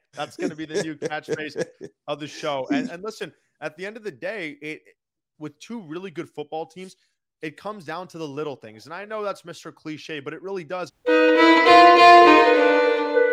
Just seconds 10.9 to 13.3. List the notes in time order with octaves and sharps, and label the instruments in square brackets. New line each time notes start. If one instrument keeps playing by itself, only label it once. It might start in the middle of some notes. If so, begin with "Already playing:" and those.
[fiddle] D#4 [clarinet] B4
[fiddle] E4 [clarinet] A#4
[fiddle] F4 [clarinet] B4
[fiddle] F4 [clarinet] A#4
[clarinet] A4
[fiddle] D#4 [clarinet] G#4
[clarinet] A#4
B4
[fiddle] D4
[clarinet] A#4
B4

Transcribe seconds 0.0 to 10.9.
That's going to be the new catchphrase of the show. And, and listen, at the end of the day, it with two really good football teams, it comes down to the little things. And I know that's Mr. Cliche, but it really does.